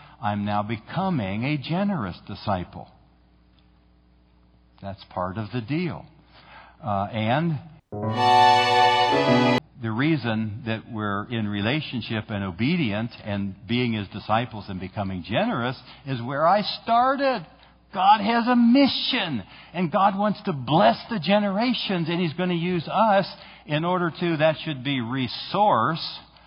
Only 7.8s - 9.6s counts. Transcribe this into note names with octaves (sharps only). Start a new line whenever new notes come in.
G#2
A2
B2 F#4 B4 D5 F#5 A5
C#3 D4 G#4 B4 E5
B2